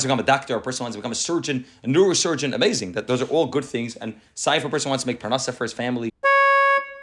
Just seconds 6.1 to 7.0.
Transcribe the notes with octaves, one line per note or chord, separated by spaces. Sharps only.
C#5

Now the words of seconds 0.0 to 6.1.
to become a doctor, a person wants to become a surgeon, a neurosurgeon. Amazing. That those are all good things. And Saif, a person wants to make parnasa for his family.